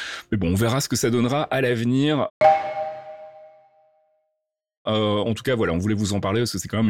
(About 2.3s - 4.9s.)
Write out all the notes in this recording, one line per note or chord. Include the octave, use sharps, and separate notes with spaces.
D#5 G5